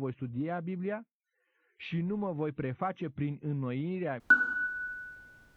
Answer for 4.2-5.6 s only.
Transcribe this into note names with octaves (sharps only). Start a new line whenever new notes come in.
F#6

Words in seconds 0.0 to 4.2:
voi studia Biblia și nu mă voi preface prin înnoirea